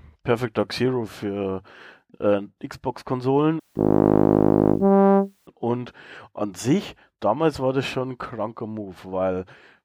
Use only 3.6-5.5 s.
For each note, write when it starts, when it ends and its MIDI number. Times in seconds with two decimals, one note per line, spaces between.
3.78 4.75 32
4.81 5.20 55